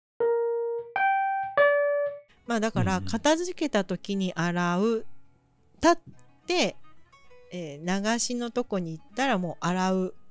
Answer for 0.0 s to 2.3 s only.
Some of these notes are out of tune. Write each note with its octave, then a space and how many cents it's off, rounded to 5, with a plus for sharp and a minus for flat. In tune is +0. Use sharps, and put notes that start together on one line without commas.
A#4 +5
G5 -10
D5 -30